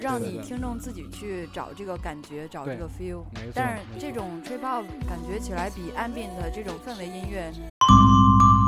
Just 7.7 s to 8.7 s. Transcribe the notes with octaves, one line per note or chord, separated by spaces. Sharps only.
C6
A#1 G#2 G3 C4 D6
D6